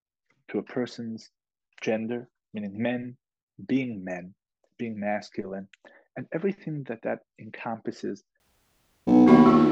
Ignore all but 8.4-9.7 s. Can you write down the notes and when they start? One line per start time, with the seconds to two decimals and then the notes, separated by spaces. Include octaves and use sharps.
9.07 B1
9.26 D#2 B3 F#4 B5
9.46 A3 F4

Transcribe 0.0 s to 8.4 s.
to a person's gender, meaning men being men, being masculine, and everything that that encompasses